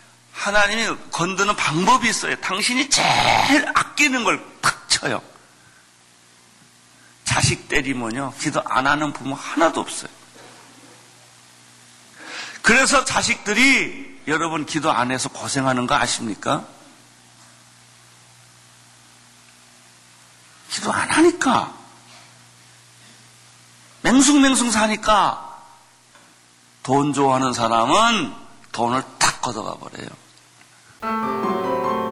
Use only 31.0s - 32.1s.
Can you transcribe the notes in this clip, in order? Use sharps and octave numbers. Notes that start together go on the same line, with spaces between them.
A3 E6
C3 D6
F#3 C6
C4 B5
A3 C6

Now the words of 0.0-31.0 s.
하나님이 건드는 방법이 있어요. 당신이 제일 아끼는 걸 탁 쳐요. 자식 때리면요. 기도 안 하는 부모 하나도 없어요. 그래서 자식들이 여러분 기도 안 해서 고생하는 거 아십니까? 기도 안 하니까. 맹숭맹숭 사니까 돈 좋아하는 사람은 돈을 탁 걷어가 버려요.